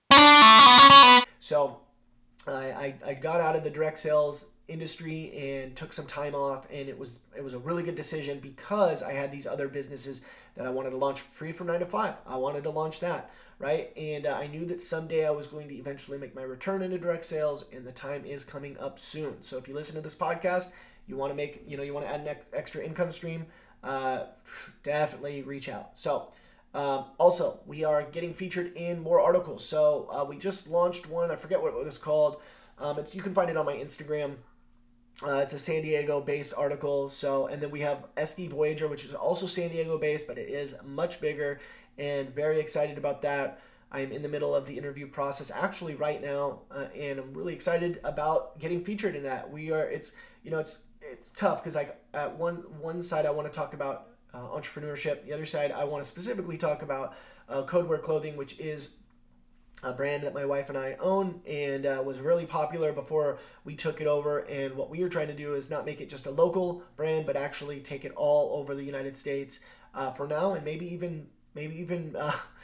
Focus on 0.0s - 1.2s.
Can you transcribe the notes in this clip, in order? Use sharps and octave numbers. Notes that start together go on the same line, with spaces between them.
C#4
D4
A3
C#4
B3
C#4
C#4
B3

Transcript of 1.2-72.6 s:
So, I, I, I got out of the direct sales industry and took some time off and it was it was a really good decision because I had these other businesses that I wanted to launch free from 9 to 5. I wanted to launch that, right? And uh, I knew that someday I was going to eventually make my return into direct sales and the time is coming up soon. So if you listen to this podcast, you want to make, you know, you want to add an extra income stream, uh, definitely reach out. So um, also, we are getting featured in more articles. So uh, we just launched one. I forget what it was called. Um, it's you can find it on my Instagram. Uh, it's a San Diego based article. So, and then we have SD Voyager, which is also San Diego based, but it is much bigger and very excited about that. I'm in the middle of the interview process actually right now, uh, and I'm really excited about getting featured in that. We are, it's, you know, it's, it's tough because like at one, one side, I want to talk about uh, entrepreneurship. The other side, I want to specifically talk about uh, Codewear Clothing, which is a brand that my wife and I own and uh, was really popular before we took it over. And what we are trying to do is not make it just a local brand, but actually take it all over the United States uh, for now, and maybe even maybe even uh,